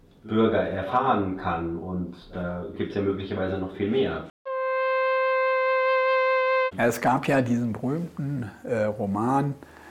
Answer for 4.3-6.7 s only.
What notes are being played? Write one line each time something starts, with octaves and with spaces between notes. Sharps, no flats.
C5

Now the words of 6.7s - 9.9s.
Es gab ja diesen berühmten äh, Roman